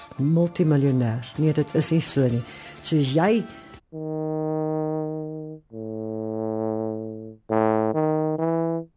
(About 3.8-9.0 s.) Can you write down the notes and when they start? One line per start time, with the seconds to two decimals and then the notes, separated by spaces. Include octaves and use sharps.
3.94 D#3
5.72 A2
7.50 A2
7.94 D#3
8.38 E3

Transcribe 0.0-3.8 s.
multimiljonêr. Nee, dit is nie so nie. Soos jy